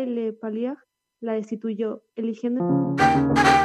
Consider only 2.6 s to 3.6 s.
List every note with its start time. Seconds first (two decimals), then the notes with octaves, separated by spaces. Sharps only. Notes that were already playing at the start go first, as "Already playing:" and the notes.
Already playing: F3
2.69 C#3
2.84 C#3
2.99 D#2 G5
3.15 C#3
3.30 D#2
3.37 G#5
3.45 G5